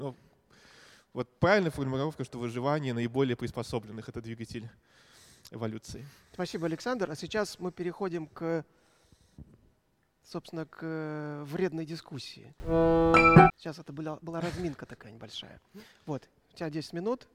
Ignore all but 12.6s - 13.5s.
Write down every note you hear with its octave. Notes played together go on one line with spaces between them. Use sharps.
E3
E6 D7
E3 F#4 G5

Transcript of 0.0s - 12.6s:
Но вот правильная формулировка, что выживание наиболее приспособленных— это двигатель эволюции. Спасибо, Александр. А сейчас мы переходим к собственно, к э, вредной дискуссии.